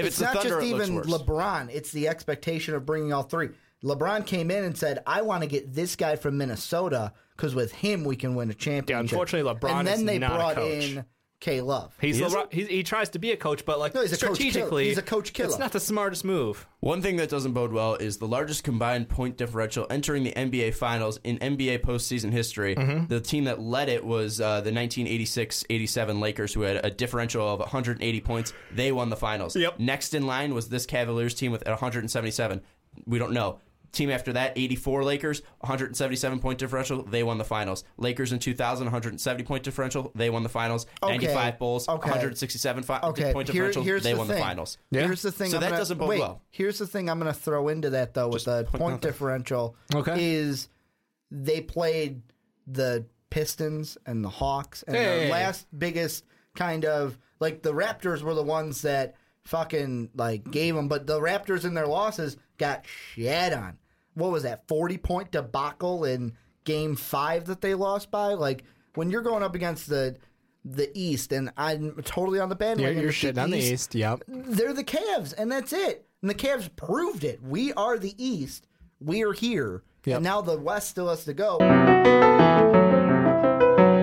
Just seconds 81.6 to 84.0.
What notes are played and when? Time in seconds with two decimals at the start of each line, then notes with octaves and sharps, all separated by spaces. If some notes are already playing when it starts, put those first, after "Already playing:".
Already playing: F#3 B3 E4
81.69 C3
81.87 F#4
82.05 B3
82.22 A4
82.39 E3
82.56 A3
82.74 F#3
82.91 C4
83.08 C3
83.25 E4
83.43 C4
83.60 B4
83.78 F#3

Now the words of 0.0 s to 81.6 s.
If It's the not Thunder, just it looks even worse. LeBron. It's the expectation of bringing all three. LeBron came in and said, "I want to get this guy from Minnesota because with him we can win a championship." unfortunately, LeBron and then is they not a brought coach. in K. Love. He's He LeBron, he's, he tries to be a coach, but like No, he's a coach strategically, He's a coach killer. It's not the smartest move. One thing that doesn't bode well is the largest combined point differential entering the NBA Finals in NBA postseason history. Mm-hmm. The team that led it was uh, the 1986-87 Lakers, who had a differential of 180 points. They won the finals. Yep. Next in line was this Cavaliers team with 177. We don't know. Team after that, 84 Lakers, 177 point differential. They won the finals. Lakers in 2000, 170 point differential. They won the finals. Okay. 95 Bulls, Okay. 167 fi- Okay, point here- differential. here's they the won thing. the finals. Yeah. Here's the thing. So I'm that gonna- doesn't bode wait, well. Here's the thing I'm going to throw into that though with the point differential. Okay. is they played the Pistons and the Hawks, and Hey. the last biggest kind of like the Raptors were the ones that fucking like gave them, but the Raptors in their losses got shed on. What was that forty point debacle in Game Five that they lost by? Like when you're going up against the the East, and I'm totally on the You're, bandwagon. you're with shitting on the East. Yep. they're the Cavs, and that's it. And the Cavs proved it. We are the East. We are here. Yep. And now the West still has to go.